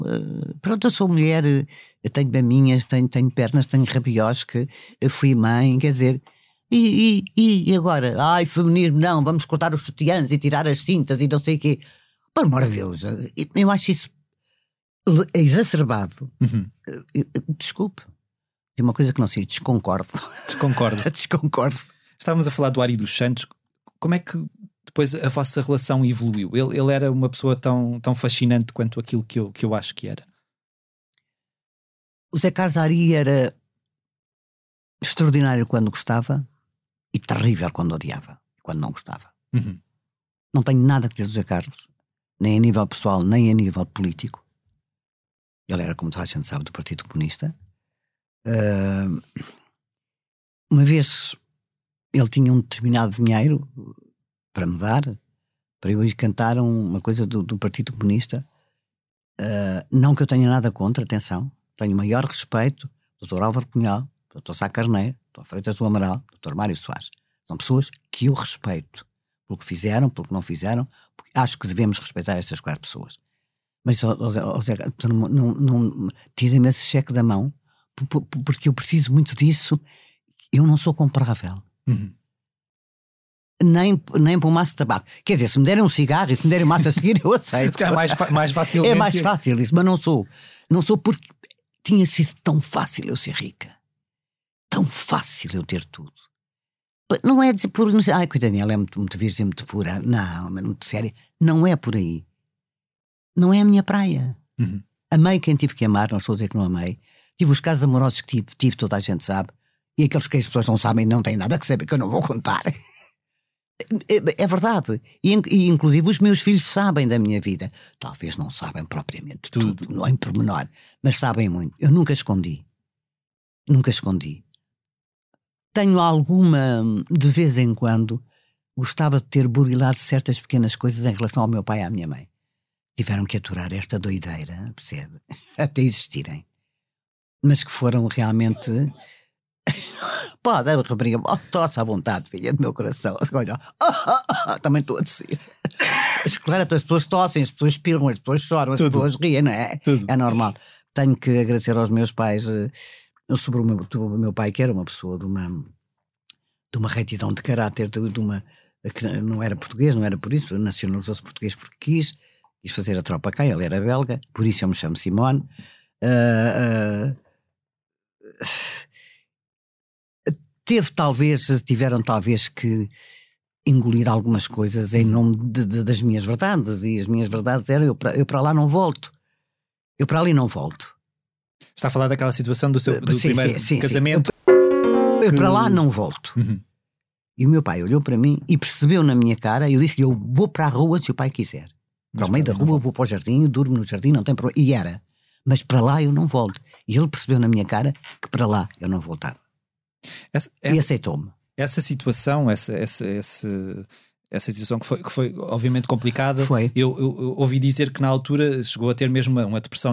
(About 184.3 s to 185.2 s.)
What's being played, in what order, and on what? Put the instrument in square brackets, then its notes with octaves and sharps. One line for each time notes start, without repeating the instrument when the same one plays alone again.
[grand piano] C#4 [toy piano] F#4 C5 D#5
[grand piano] C#4
A#3
C4